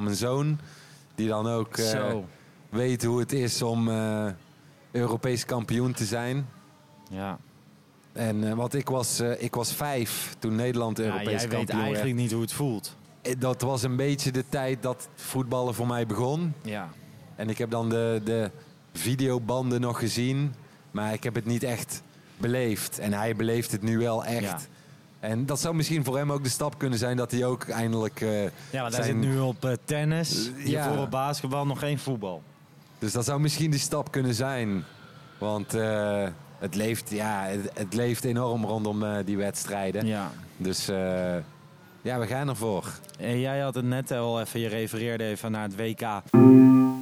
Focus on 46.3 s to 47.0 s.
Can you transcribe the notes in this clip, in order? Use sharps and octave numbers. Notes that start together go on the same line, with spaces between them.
C3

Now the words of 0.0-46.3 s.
mijn zoon. Die dan ook eh, weet hoe het is om eh, Europees kampioen te zijn. Ja. En eh, want ik was, eh, ik was vijf toen Nederland ja, Europees jij weet kampioen eigenlijk niet hoe het voelt. Dat was een beetje de tijd dat voetballen voor mij begon. Ja. En ik heb dan de, de videobanden nog gezien. Maar ik heb het niet echt beleefd. En hij beleeft het nu wel echt. Ja. En dat zou misschien voor hem ook de stap kunnen zijn dat hij ook eindelijk. eh, Ja, want hij zit nu op eh, tennis. Ja. Hiervoor op basketbal, nog geen voetbal. Dus dat zou misschien die stap kunnen zijn. Want eh, het, leeft, ja, het, het leeft enorm rondom die wedstrijden. Ja. Dus ja, we gaan ervoor. En jij had het net al even, je refereerde even naar het WK